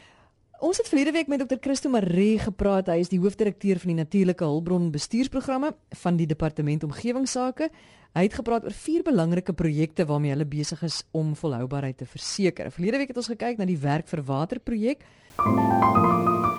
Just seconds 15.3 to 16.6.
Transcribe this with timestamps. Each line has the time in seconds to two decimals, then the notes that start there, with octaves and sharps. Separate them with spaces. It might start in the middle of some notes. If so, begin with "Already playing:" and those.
15.39 D6
15.45 A2 G3 C4 F4 C6
15.57 A5
15.70 G5
15.82 C6
15.95 A2 F3 A#3 D#6
16.04 C6
16.11 D6
16.27 D#6
16.44 D6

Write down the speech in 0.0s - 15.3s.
Ons het verlede week met Dr. Christo Maree gepraat. Hy is die hoofdirekteur van die Natuurlike Hulpbron Bestuursprogramme van die Departement Omgewingsake. Hy het gepraat oor vier belangrike projekte waarmee hulle besig is om volhoubaarheid te verseker. Verlede week het ons gekyk na die werk vir water projek.